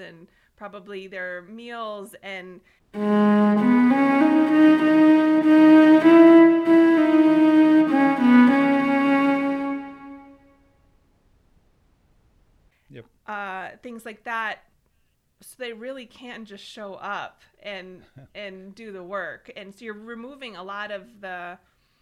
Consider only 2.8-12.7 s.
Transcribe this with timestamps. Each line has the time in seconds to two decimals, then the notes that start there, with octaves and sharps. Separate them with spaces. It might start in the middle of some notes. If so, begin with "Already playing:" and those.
2.97 G#3
3.60 B3
3.90 C#4
4.21 D#4
4.52 D#4
4.83 D#4
5.44 D#4
6.05 E4
6.67 E4
6.98 D#4
7.90 C#4
8.21 B3
8.52 C#4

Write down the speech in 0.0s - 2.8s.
and probably their meals and